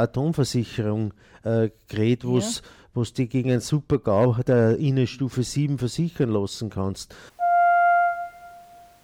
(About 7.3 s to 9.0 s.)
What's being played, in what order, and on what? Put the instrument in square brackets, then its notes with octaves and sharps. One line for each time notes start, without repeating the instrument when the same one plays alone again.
[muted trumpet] F5